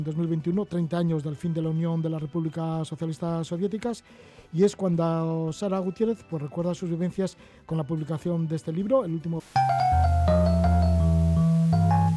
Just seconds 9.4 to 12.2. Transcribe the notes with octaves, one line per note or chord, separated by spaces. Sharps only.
C3 G5
F5
F#5
E2
F5
F3 D#5
E5
E2 F5
E5
E3
E3
G2 F5
G#5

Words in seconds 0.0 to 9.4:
2021 30 años del fin de la Unión de las Repúblicas Socialistas Soviéticas y es cuando Sara Gutiérrez pues, recuerda sus vivencias con la publicación de este libro, El último